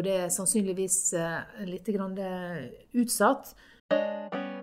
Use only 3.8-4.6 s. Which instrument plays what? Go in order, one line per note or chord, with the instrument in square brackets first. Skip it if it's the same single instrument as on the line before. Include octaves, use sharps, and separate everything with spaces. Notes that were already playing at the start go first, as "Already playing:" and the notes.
[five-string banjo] G#3 D4 C#5 D#5
G3 B3 C#4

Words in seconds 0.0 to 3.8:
det sannsynligvis eh, litt utsatt.